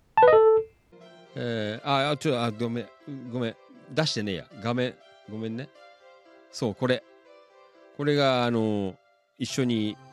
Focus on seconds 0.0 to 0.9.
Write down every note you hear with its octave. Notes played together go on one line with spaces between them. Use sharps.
A5
B4
D#5
A4